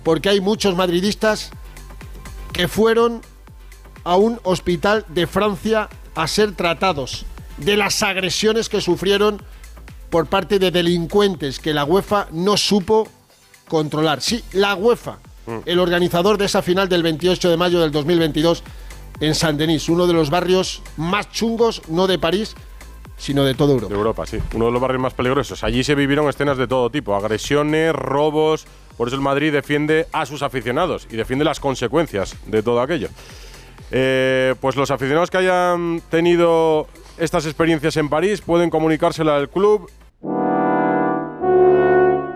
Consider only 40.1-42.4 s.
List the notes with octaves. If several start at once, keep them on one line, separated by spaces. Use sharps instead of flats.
D#3 G3 A#3 B3 D4 E4
D2 C#4 F4 F#4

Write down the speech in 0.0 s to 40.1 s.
porque hay muchos madridistas que fueron a un hospital de Francia a ser tratados de las agresiones que sufrieron por parte de delincuentes que la UEFA no supo controlar. Sí, la UEFA, el organizador de esa final del 28 de mayo del 2022 en Saint-Denis, uno de los barrios más chungos, no de París, sino de toda Europa. De Europa, sí. Uno de los barrios más peligrosos. Allí se vivieron escenas de todo tipo, agresiones, robos. Por eso el Madrid defiende a sus aficionados y defiende las consecuencias de todo aquello. Eh, pues los aficionados que hayan tenido estas experiencias en París pueden comunicársela al club